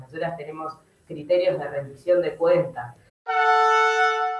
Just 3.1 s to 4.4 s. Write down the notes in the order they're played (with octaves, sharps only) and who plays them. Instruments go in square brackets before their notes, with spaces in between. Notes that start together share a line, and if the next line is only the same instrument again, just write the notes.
[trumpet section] A4 F#5